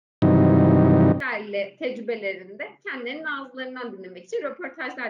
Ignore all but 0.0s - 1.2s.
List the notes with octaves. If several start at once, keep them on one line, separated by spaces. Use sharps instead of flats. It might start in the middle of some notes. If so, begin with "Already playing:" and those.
G2 C3 D#3 E3 F#3 D#4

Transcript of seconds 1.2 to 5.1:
değerli tecrübelerinde kendilerinin ağızlarından dinlemek için röportajlar